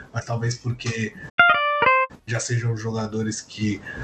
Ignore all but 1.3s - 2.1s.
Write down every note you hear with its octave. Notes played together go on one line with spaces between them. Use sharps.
F5
D#5
D5
A#4
C5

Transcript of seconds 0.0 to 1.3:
mas talvez porque